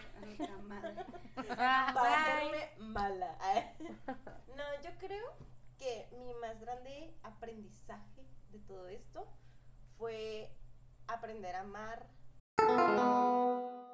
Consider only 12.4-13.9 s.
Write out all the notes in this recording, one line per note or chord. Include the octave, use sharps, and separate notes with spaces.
A4
B3
F4
G#3
B3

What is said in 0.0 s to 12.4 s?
Ay, la madre. Para hacerme mala. no, yo creo que mi más grande aprendizaje de todo esto fue aprender a amar